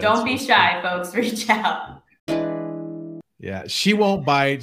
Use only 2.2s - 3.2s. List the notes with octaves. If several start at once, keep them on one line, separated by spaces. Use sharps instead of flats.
E3 G#3 D4 B4